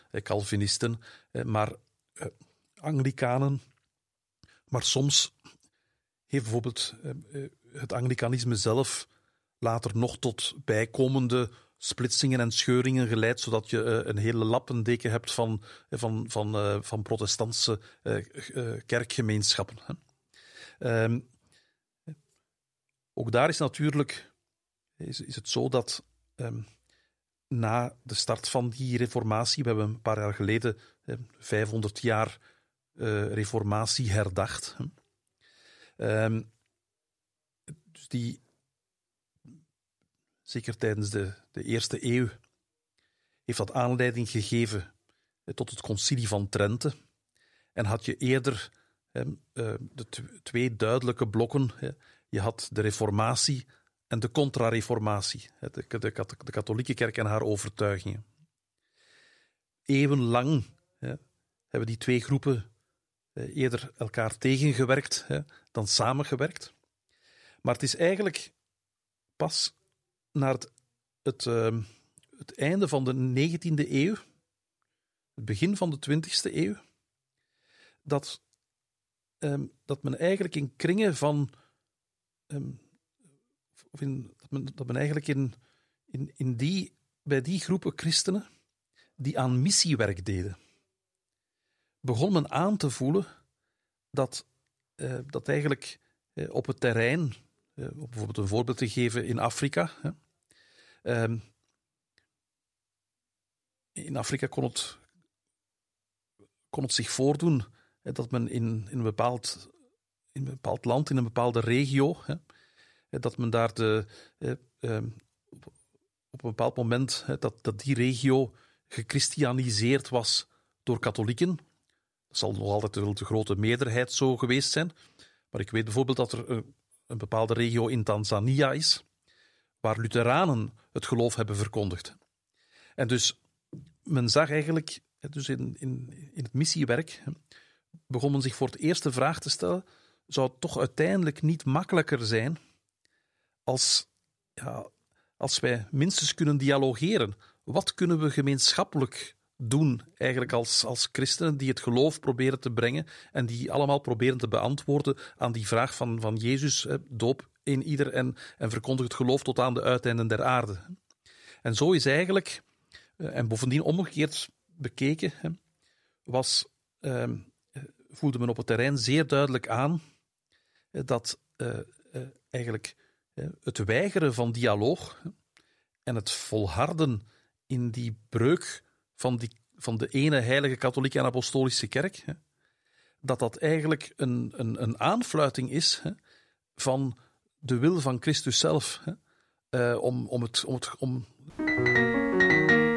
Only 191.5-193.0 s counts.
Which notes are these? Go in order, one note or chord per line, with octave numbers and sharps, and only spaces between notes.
D#4
B6
B2
B6
A#3 A#6
C#4
F#3
A#6
D#3 B6
A#3 A#6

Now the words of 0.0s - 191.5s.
Calvinisten, maar eh, Anglikanen. Maar soms heeft bijvoorbeeld eh, eh, het Anglikanisme zelf later nog tot bijkomende splitsingen en scheuringen geleid, zodat je een hele lappendeken hebt van, van, van, van protestantse kerkgemeenschappen. Ehm, ook daar is natuurlijk is, is het zo dat ehm, na de start van die reformatie, we hebben een paar jaar geleden 500 jaar uh, reformatie herdacht. Ehm, dus die, zeker tijdens de, de eerste eeuw, heeft dat aanleiding gegeven tot het concilie van Trente. En had je eerder uh, de twee duidelijke blokken. Je had de reformatie en de contra-reformatie, de, de, katholieke kerk en haar overtuigingen. Eeuwenlang hè, hebben die twee groepen eerder elkaar tegengewerkt hè, dan samengewerkt. Maar het is eigenlijk pas naar het, het, uh, het einde van de 19e eeuw, het begin van de 20e eeuw, dat, um, dat men eigenlijk in kringen van um, of in, dat, men, dat men eigenlijk in, in, in die, bij die groepen christenen die aan missiewerk deden, begon men aan te voelen dat, eh, dat eigenlijk eh, op het terrein, eh, om bijvoorbeeld een voorbeeld te geven in Afrika, ehm, in Afrika kon het, kon het zich voordoen dat men in, in, een bepaald, in een bepaald land, in een bepaalde regio, dat men daar de, eh, ehm, op een bepaald moment hè, dat, dat die regio gechristianiseerd was door katholieken. Dat zal nog altijd de grote meerderheid zo geweest zijn. Maar ik weet bijvoorbeeld dat er een, een bepaalde regio in Tanzania is, waar Lutheranen het geloof hebben verkondigd. En dus men zag eigenlijk, dus in, in, in het missiewerk, begon men zich voor het eerst de vraag te stellen: zou het toch uiteindelijk niet makkelijker zijn als, ja, als wij minstens kunnen dialogeren? Wat kunnen we gemeenschappelijk doen, eigenlijk als, als christenen die het geloof proberen te brengen en die allemaal proberen te beantwoorden aan die vraag van, van Jezus, doop in ieder en, en verkondig het geloof tot aan de uiteinden der aarde. En zo is eigenlijk, eh, en bovendien omgekeerd bekeken, was, ehm, voelde men op het terrein zeer duidelijk aan dat uh, uh, eigenlijk het weigeren van dialoog en het volharden in die breuk van, die, van de ene heilige katholieke en apostolische kerk, dat dat eigenlijk een, een, een aanfluiting is van de wil van Christus zelf. Hè, uh, om, om, het, om, het, om